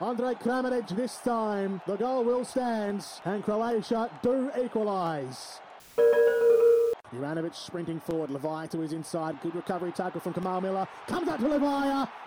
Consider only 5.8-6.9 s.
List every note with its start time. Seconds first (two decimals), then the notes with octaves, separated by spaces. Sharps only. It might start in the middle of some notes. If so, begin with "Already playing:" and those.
5.98 A#4 D5
6.13 A#4 D5
6.27 C5
6.41 A#4
6.50 A4
6.60 A#4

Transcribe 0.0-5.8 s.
Andrej Kramaric this time. The goal will stand. And Croatia do equalise.